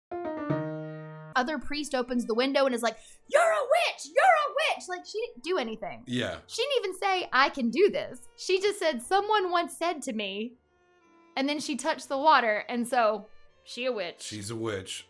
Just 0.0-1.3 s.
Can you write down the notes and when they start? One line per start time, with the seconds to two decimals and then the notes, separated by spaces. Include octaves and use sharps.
0.11 F4
0.25 D#4
0.37 D4
0.49 D#3 D#4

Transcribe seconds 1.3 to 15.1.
other priest opens the window and is like you're a witch! You're a witch! Like she didn't do anything. Yeah, she didn't even say i can do this. She just said someone once said to me and then she touched the water and so she a witch she's a witch,